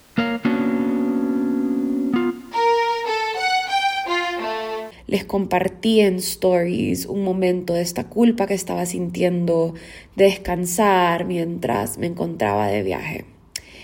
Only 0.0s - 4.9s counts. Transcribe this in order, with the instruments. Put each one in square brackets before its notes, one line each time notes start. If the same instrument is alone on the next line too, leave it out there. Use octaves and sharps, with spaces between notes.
[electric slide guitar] A#3 A#4 C#5 F5
A#3 B3 C#4 D4 F#4
B3 F4
[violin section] A#4
A4
F#5
G5
F4
A3